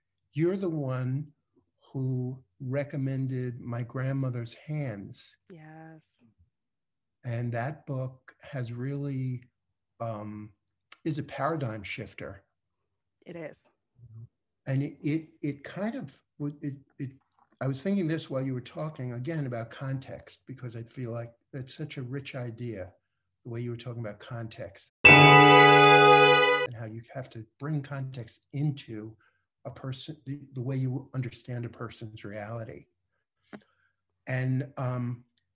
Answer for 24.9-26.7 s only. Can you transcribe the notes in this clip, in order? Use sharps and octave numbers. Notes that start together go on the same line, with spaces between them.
D3 G#4 B4 C#7 E7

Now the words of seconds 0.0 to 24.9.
you're the one who recommended my grandmother's hands. Yes. And that book has really um, is a paradigm shifter. It is. And it, it, it kind of, it, it, I was thinking this while you were talking again about context, because I feel like it's such a rich idea, the way you were talking about context